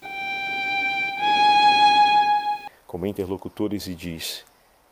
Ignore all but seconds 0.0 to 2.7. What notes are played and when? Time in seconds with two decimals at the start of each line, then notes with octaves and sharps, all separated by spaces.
0.09 G5
1.20 G#5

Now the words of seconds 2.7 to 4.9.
como interlocutores e diz: